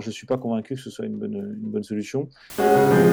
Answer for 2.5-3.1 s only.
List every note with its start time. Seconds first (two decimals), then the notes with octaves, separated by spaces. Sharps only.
2.58 G#3 C#4 F#4
2.76 C#3
2.91 F3 G#3 C4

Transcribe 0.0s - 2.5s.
Je suis pas convaincu que ce soit une bonne une bonne solution.